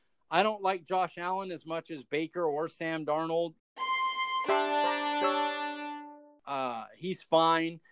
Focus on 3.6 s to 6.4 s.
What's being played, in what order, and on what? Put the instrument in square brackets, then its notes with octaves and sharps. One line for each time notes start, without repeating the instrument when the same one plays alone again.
[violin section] C6
[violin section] D4 [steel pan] G4 E5 C6
[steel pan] C5 D5 A#5
G4 C#5 E6